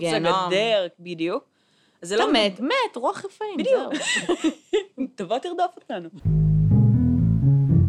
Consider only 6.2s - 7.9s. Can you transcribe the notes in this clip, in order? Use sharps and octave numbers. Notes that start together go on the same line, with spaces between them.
G#1
A#2 C#3 G#3
E1 B3
A1
C#3
F1 F#2 E3